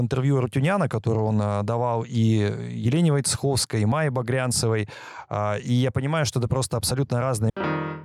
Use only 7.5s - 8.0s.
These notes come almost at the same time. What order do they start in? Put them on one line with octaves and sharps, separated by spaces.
G3 F2 D#3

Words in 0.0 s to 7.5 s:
интервью Рутюняна, которое он э, давал и Елене Войцеховской, и Майе Багрянцевой, а, и я понимаю, что это просто абсолютно разная